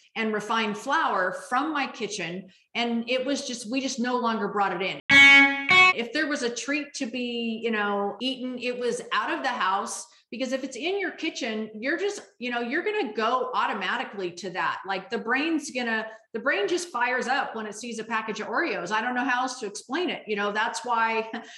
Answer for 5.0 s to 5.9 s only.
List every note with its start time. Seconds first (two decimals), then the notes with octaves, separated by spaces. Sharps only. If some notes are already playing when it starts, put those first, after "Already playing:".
5.11 C#4
5.71 F#4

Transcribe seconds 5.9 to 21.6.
If there was a treat to be you know eaten it was out of the house because if it's in your kitchen you're just you know you're going to go automatically to that. Like the brain's going to the brain just fires up when it sees a package of oreos. I don't know how else to explain it. You know that's why